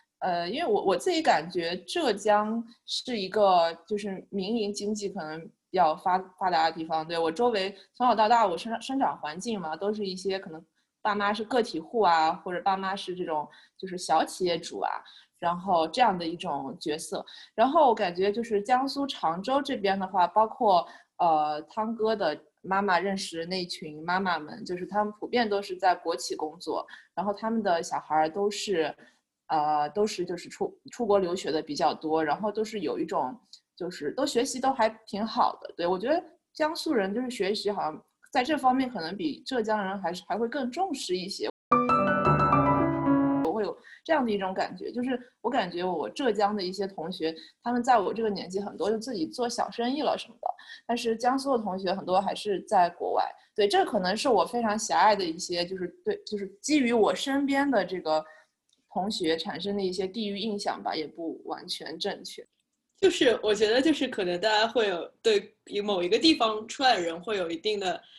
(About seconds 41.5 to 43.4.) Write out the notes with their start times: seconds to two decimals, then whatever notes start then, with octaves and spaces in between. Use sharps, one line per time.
41.71 B3 D6
41.89 E6
41.99 G3
42.07 F#6
42.25 D2 E6
42.40 E6
42.52 C#3 D6
42.66 B5
42.80 E4
43.06 C#4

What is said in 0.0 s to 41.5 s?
呃，因为我我自己感觉浙江是一个就是民营经济可能比较发发达的地方。对我周围从小到大，我生生长环境嘛，都是一些可能爸妈是个体户啊，或者爸妈是这种就是小企业主啊，然后这样的一种角色。然后我感觉就是江苏常州这边的话，包括呃汤哥的妈妈认识那群妈妈们，就是他们普遍都是在国企工作，然后他们的小孩都是。呃，都是就是出出国留学的比较多，然后都是有一种就是都学习都还挺好的。对我觉得江苏人就是学习好像在这方面可能比浙江人还是还会更重视一些。